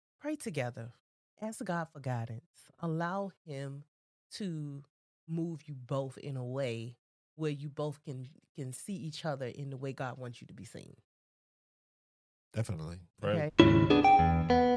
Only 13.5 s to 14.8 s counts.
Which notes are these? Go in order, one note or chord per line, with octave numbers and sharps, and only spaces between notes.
D#2 G#2 C#3 C#4 E4
B3 D4 G#4
G5
E2
B3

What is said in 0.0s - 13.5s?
pray together. Ask God for guidance. Allow him to move you both in a way where you both can can see each other in the way God wants you to be seen. Definitely. Prayer, Okay.